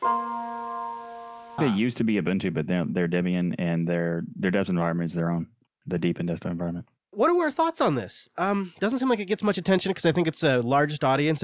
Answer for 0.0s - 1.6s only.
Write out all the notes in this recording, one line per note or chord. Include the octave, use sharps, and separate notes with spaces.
A#3 C6